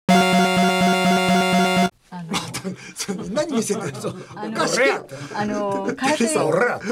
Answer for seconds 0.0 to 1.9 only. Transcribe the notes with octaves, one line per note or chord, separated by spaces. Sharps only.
F#3 F5